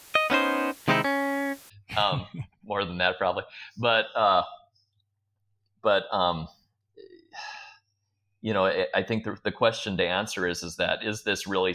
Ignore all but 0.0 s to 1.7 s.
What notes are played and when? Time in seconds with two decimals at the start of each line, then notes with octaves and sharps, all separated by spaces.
0.15 D#5
0.30 B3 C#4 D#4 C5
0.88 C3 D#3 G#3 C4 D#4 E4
1.04 C#4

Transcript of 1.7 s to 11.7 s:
um, more than that probably. But, uh, but, um, you know, I think the, the question to answer is, is that, is this really